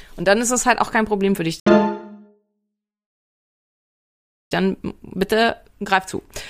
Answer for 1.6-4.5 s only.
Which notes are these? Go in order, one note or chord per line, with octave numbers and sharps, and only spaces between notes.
G#3 A3 F4 D#5 A5 F6